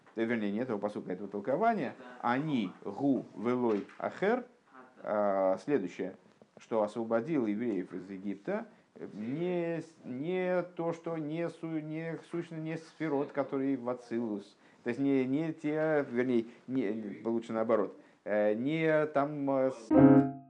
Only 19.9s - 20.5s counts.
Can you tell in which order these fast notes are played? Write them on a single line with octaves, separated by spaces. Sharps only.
D#4 C4 C#3